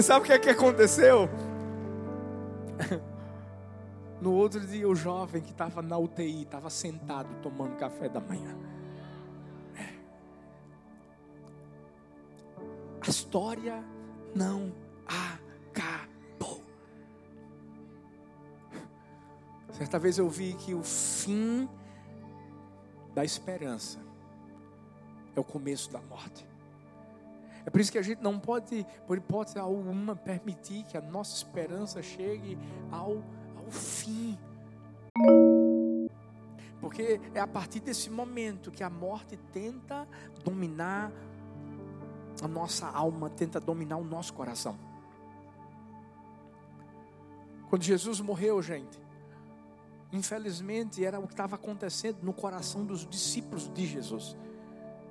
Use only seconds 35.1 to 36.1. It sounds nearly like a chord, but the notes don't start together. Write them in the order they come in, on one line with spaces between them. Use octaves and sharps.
A#3 D#5 C#5 E4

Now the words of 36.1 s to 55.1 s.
Porque é a partir desse momento que a morte tenta dominar a nossa alma, tenta dominar o nosso coração. Quando Jesus morreu, gente, infelizmente era o que estava acontecendo no coração dos discípulos de Jesus.